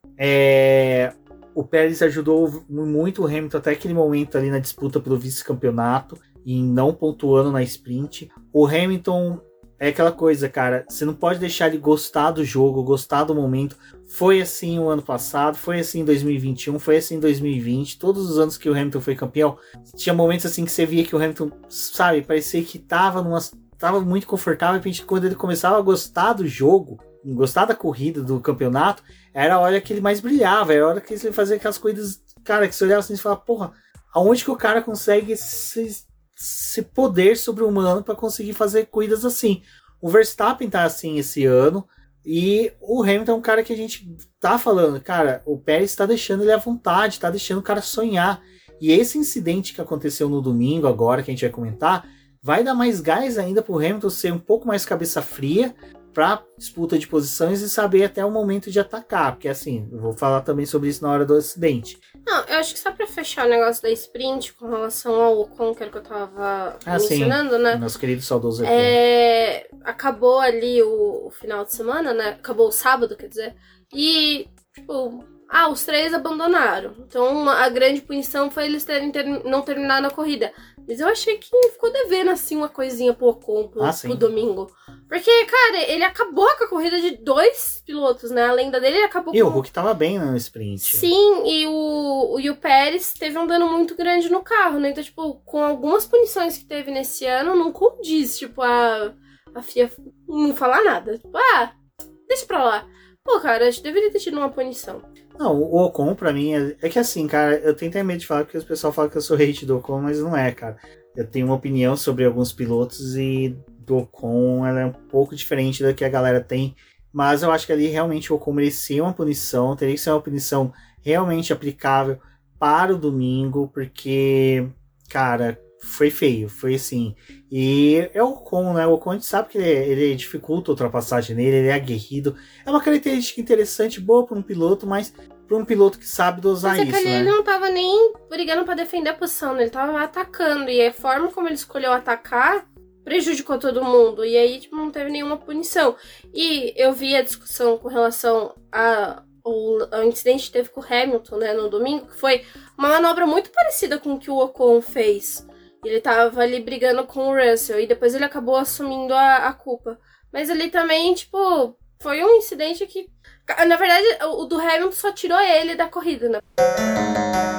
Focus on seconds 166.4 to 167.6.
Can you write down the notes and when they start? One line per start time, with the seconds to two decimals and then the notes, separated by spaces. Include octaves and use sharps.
166.58 F#3 C5
166.75 A3 D#5
166.87 C#5
166.96 G#2
167.15 G#2 C#5
167.34 F#3
167.43 D#5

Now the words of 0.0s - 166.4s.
é, o Pérez ajudou muito o Hamilton até aquele momento ali na disputa pelo vice-campeonato e não pontuando na sprint. O Hamilton é aquela coisa, cara, você não pode deixar ele gostar do jogo, gostar do momento. Foi assim o ano passado, foi assim em 2021, foi assim em 2020. Todos os anos que o Hamilton foi campeão, tinha momentos assim que você via que o Hamilton, sabe, parecia que tava numa tava muito confortável, repente, quando ele começava a gostar do jogo, gostar da corrida, do campeonato, era a hora que ele mais brilhava, era a hora que ele fazia aquelas corridas, cara, que você olhava assim e falava, porra, aonde que o cara consegue esse, esse poder sobre-humano para conseguir fazer corridas assim? O Verstappen tá assim esse ano, e o Hamilton é um cara que a gente tá falando, cara, o Pérez tá deixando ele à vontade, tá deixando o cara sonhar. E esse incidente que aconteceu no domingo, agora, que a gente vai comentar, vai dar mais gás ainda pro Hamilton ser um pouco mais cabeça fria para disputa de posições e saber até o momento de atacar, porque assim, eu vou falar também sobre isso na hora do acidente. Não, eu acho que só pra fechar o negócio da sprint com relação ao Ocon, que era o que eu tava Ah, sim. mencionando, né? Nosso querido saudoso. É, acabou ali o, o final de semana, né? Acabou o sábado, quer dizer. E, tipo, ah, os três abandonaram. Então a grande punição foi eles terem ter- não terminado a corrida. Mas eu achei que ficou devendo, assim, uma coisinha pro Ocon pro, Ah, sim. pro domingo. Porque, cara, ele acabou com a corrida de dois pilotos, né? A lenda dele ele acabou E o com. Hulk tava bem no sprint. Sim, e o, e o Pérez teve um dano muito grande no carro, né? Então, tipo, com algumas punições que teve nesse ano, não condiz, tipo, a, a FIA não falar nada. Tipo, ah, deixa pra lá. Pô, cara, acho que deveria ter tido uma punição. Não, o Ocon pra mim é, é que assim, cara, eu tenho até medo de falar porque o pessoal fala que eu sou hate do Ocon, mas não é, cara. Eu tenho uma opinião sobre alguns pilotos e do Ocon ela é um pouco diferente da que a galera tem. Mas eu acho que ali realmente o Ocon merecia uma punição, teria que ser uma punição realmente aplicável para o domingo, porque, cara, foi feio, foi assim. E é o Ocon, né? O Ocon a gente sabe que ele, ele dificulta a ultrapassagem nele, ele é aguerrido. É uma característica interessante, boa para um piloto, mas para um piloto que sabe dosar Mas é isso, ali né? ele não tava nem brigando pra defender a posição, né? Ele tava atacando. E a forma como ele escolheu atacar prejudicou todo mundo. E aí, tipo, não teve nenhuma punição. E eu vi a discussão com relação a, ao, ao incidente que teve com o Hamilton, né, no domingo, que foi uma manobra muito parecida com o que o Ocon fez. Ele tava ali brigando com o Russell e depois ele acabou assumindo a, a culpa. Mas ele também, tipo, foi um incidente que. Na verdade, o do Hamilton só tirou ele da corrida, né?